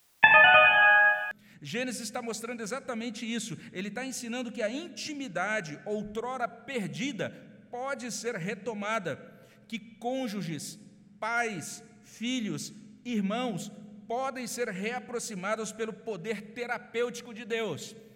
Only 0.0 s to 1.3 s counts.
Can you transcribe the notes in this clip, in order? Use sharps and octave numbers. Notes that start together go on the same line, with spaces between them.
A5
D#5
F#5
D#5
G#5